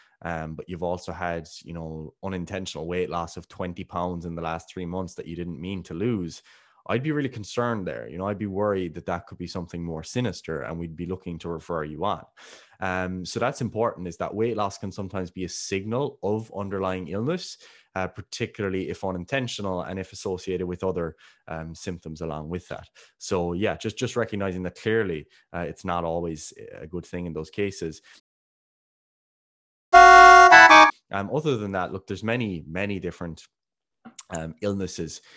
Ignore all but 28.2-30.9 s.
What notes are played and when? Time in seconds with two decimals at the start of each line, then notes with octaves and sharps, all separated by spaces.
29.94 F#4 F5
30.52 E4 F#5 A5 B5
30.70 D#4 G#5 C#6 D6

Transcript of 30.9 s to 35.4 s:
Um, other than that, look, there's many many different um, illnesses